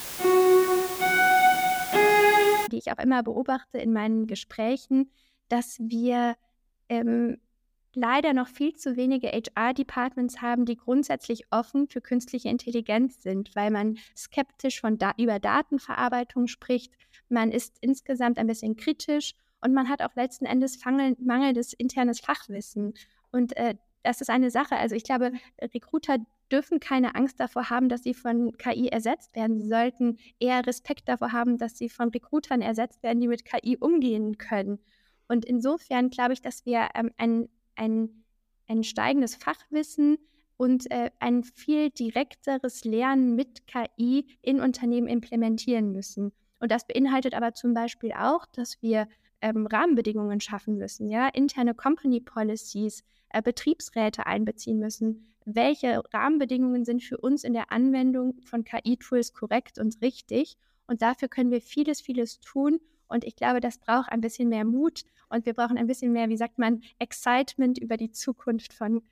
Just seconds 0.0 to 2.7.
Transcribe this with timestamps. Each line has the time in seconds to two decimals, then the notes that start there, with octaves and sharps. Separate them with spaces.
0.19 F#4
1.01 F#5
1.92 G#4